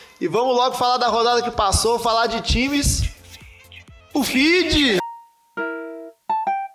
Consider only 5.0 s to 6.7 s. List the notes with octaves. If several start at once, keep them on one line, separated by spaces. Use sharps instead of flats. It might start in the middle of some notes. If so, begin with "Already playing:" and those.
Already playing: A#5
E4 A#4
A5
G5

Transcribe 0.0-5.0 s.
E vamos logo falar da rodada que passou, falar de times. O feed!